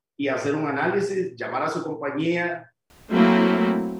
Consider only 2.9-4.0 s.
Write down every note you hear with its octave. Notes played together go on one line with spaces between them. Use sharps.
F#3 A3 A#3 C4 E4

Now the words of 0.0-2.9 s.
y hacer un análisis, llamar a su compañía